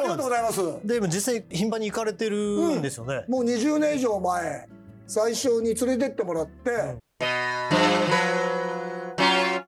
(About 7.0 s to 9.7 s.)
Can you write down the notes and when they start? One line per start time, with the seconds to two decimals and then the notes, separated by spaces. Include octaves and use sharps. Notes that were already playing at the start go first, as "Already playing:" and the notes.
7.21 B2 D#5
7.71 G2 F3
8.07 F3 F#3 B4
9.18 F#3 C#4 F4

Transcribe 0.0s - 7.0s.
ありがとうございます。でも実際頻繁に行かれてるんですよね、もう20年以上前 最初に連れてってもらって、